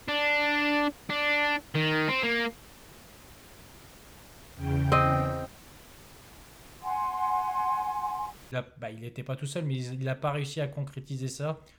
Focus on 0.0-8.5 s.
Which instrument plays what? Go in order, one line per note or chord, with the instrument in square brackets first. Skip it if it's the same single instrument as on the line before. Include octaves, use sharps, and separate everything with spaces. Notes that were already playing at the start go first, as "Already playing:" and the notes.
[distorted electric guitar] D4
D4
D#3
C4
A#3
[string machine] E2 C#3 G5
[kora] C4 D#5
[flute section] F#5 G#5 C6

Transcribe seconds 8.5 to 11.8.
bah, n'était pas tout seul mais il n'a pas réussi à concrétiser ça